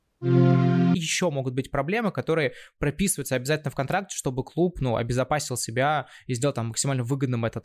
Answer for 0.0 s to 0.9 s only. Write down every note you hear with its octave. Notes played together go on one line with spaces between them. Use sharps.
C3 F3 F4